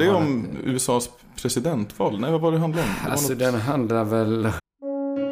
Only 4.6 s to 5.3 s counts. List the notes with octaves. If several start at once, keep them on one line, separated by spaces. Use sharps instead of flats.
C#4
C#4